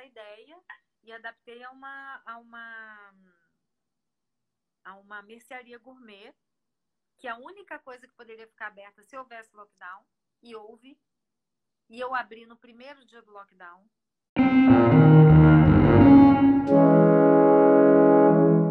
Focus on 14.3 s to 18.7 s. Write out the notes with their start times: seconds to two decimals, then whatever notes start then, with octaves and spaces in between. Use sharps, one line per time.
14.39 C4
14.70 A#2
14.92 D#3
15.30 D#2
15.66 G1
15.85 A#2
16.01 C#4
16.69 E3 G#3 C#4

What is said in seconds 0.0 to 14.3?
ideia e adaptei a uma, a uma, a uma mercearia gourmet, que a única coisa que poderia ficar aberta se houvesse lockdown, e houve. E eu abri no primeiro dia do lockdown.